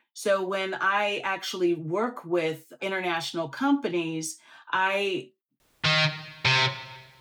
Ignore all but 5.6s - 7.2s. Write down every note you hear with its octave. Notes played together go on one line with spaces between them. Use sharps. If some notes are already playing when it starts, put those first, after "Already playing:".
D#3
C3